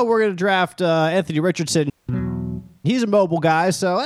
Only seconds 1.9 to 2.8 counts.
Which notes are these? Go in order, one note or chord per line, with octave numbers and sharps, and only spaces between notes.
E2 B2 F#3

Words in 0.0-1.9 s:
we're going to draft uh, Anthony Richardson.